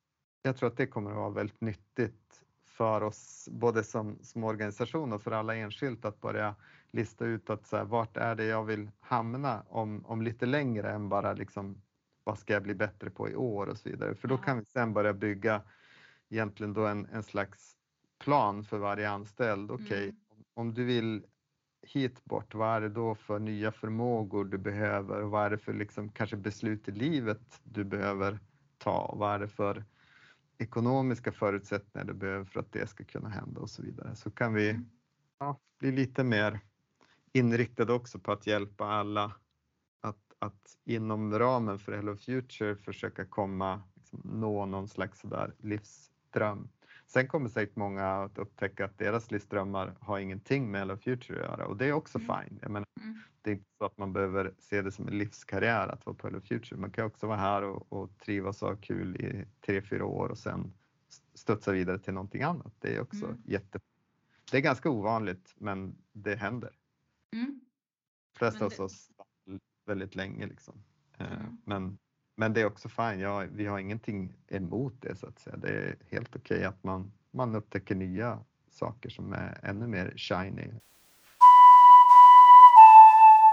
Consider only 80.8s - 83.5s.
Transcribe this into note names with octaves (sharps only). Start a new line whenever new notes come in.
B5
B5
A5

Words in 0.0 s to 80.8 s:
jag tror att det kommer att vara väldigt nyttigt för oss både som, som organisation och för alla enskilt att börja lista ut att så här, vart är det jag vill hamna om, om lite längre än bara liksom vad ska jag bli bättre på i år och så vidare. För då kan vi sen börja bygga egentligen då en, en slags plan för varje anställd. Okej, okay, mm. om du vill hit bort, vad är det då för nya förmågor du behöver? Vad är det för liksom, kanske beslut i livet du behöver ta? Vad är det för ekonomiska förutsättningar du behöver för att det ska kunna hända och så vidare. Så kan vi mm. ja, bli lite mer inriktade också på att hjälpa alla att, att inom ramen för Hello Future försöka komma, liksom, nå någon slags sådär livsdröm. Sen kommer säkert många att upptäcka att deras livsdrömmar har ingenting med Hello Future att göra och det är också mm. fine. Jag menar, mm. Det är inte så att man behöver se det som en livskarriär att vara på Hello Future. Man kan också vara här och, och trivas och ha kul i tre, fyra år och sen studsa vidare till någonting annat. Det är också mm. jätte... Det är ganska ovanligt men det händer. Mm. De flesta hos oss väldigt länge liksom. Eh, mm. Men men det är också fine, ja, vi har ingenting emot det så att säga. Det är helt okej okay att man, man upptäcker nya saker som är ännu mer shiny.